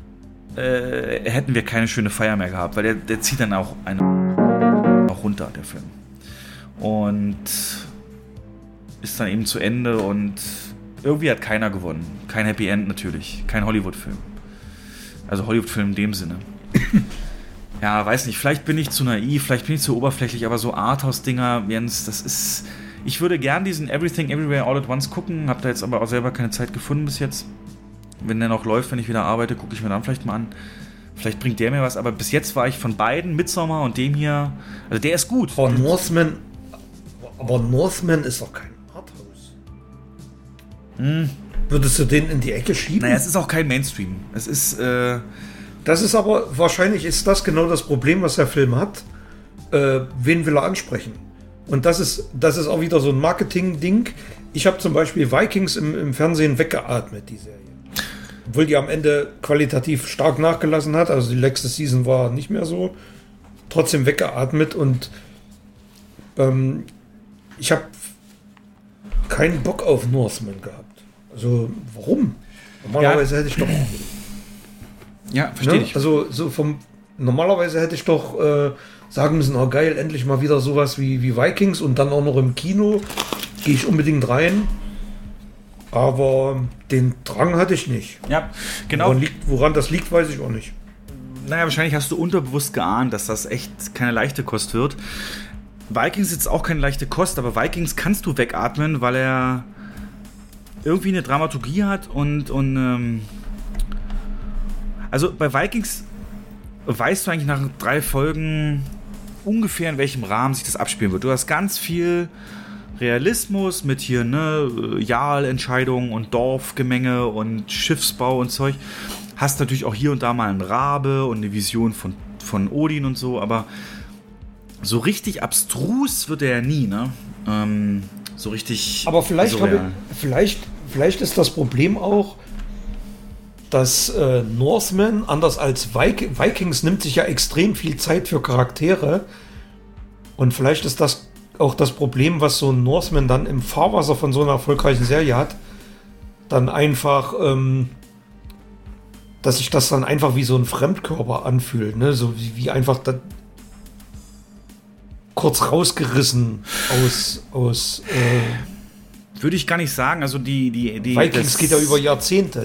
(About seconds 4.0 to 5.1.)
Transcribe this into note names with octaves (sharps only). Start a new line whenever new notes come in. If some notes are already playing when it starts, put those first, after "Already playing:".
Already playing: F#2 C#3 F#3
A#2 F#3 G#3
A#3
A#3
G#3
A#2 F#3 A#3